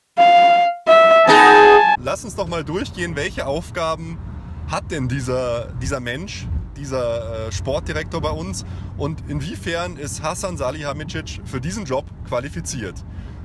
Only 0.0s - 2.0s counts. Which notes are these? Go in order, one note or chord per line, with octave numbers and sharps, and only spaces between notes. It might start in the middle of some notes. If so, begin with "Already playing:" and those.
F5
E5
B3 D#4 G#4 G#5 A5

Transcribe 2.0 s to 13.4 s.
Lass uns doch mal durchgehen, welche Aufgaben hat denn dieser, dieser Mensch, dieser äh, Sportdirektor bei uns und inwiefern ist Hassan Salihamidzic für diesen Job qualifiziert?